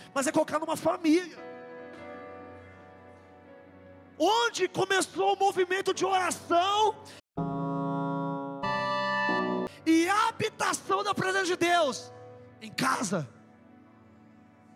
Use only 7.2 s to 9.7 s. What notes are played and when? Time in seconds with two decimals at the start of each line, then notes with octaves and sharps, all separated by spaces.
7.38 C#3 E3 G3
8.63 C3 G3 D5 A5 B5
9.28 B1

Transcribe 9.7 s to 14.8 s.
e habitação da presença de Deus? Em casa.